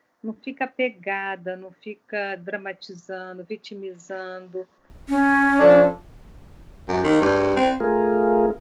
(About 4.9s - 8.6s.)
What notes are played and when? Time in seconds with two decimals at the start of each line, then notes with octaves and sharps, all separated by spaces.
5.09 C#4
5.59 F3 D4 A4
6.89 F#2
7.04 D#3
7.21 G2
7.56 C4
7.80 A3 F4 G#4 A#4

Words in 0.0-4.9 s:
não fica pegada, não fica dramatizando, vitimizando.